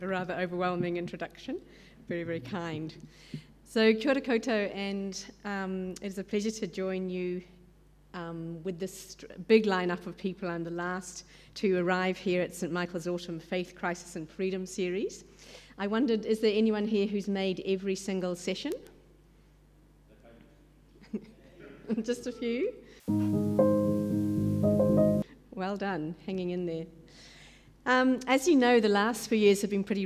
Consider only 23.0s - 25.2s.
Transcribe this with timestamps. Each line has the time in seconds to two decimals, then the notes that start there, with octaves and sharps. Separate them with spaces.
23.08 G#2
23.33 G#3
23.59 G#2 C5
23.85 G#3
24.11 G#2
24.37 G#1
24.62 G#3 D#5
24.79 C5
24.89 G#1
24.97 D#5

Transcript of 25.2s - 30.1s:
Well done, hanging in there. Um, as you know, the last few years have been pretty